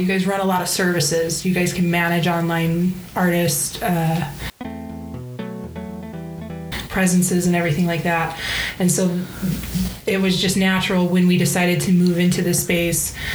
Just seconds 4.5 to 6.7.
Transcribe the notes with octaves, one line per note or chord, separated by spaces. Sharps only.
B3
E2 A3 C4
E2
B2
B2 F#3 A3
E2
F#3 A3
E2
A3
E2 E3 G3
E2 A3
E3 G3